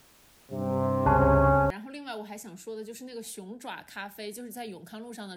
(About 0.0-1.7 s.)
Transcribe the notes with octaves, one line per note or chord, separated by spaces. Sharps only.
G2 C3
C#2 C#4 G#4 C5 A5